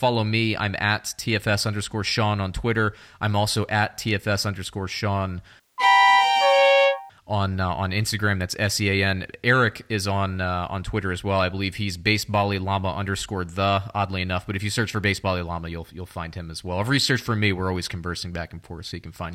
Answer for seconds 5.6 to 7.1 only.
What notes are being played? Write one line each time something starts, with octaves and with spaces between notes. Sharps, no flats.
G5 A#5 B5
C#5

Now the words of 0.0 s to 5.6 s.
follow me, I'm at TFS underscore Sean on Twitter. I'm also at TFS underscore Sean